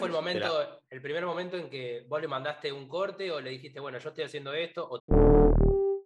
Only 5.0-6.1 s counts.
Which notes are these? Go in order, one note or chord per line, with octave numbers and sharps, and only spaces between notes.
D#1 D3
G4